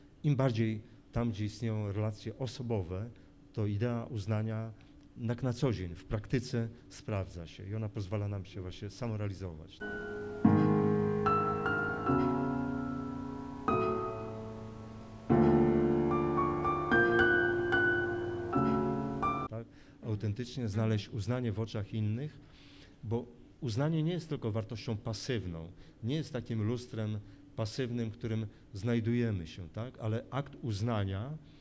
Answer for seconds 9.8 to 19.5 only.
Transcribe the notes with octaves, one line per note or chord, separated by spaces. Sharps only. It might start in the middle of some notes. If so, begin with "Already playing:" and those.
Already playing: G#3 F6 F#6
G#2 D#3 G#3
E6
F6
E2 C#3 F#3 E6
A2 F#3 A3 D#6
D#2 D3 F3 A3
D6
C#6
D6
A#2 F3 A#3 G6
F#6
F#6
D2 C#3 F#3 E6
D6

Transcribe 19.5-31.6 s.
tak? Autentycznie znaleźć uznanie w oczach innych, bo uznanie nie jest tylko wartością pasywną, nie jest takim lustrem pasywnym, którym znajdujemy się, tak? Ale akt uznania